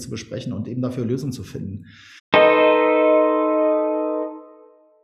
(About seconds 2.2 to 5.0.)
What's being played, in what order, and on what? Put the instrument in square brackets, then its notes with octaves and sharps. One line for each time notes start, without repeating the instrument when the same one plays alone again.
[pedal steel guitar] D#4 A4 B4 C5 D#5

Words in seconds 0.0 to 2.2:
zu besprechen und eben dafür Lösungen zu finden.